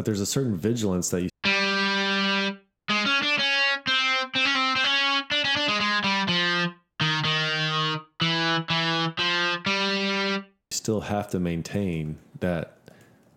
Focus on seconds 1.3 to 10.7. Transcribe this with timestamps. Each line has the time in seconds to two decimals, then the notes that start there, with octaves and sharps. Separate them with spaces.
1.45 G3
2.90 G#3
3.06 C#4
3.23 D4
3.39 C#4
3.87 C4
4.36 C4
4.46 C#4
4.56 C4
4.76 C4
4.84 C#4
5.31 D4
5.45 C#4
5.56 D4
5.68 G#3
5.80 G#3
6.04 G3
6.28 F3
7.01 D#3
7.25 D#3
8.21 E3
8.70 E3
9.19 F3
9.66 G3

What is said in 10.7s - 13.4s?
still have to maintain. That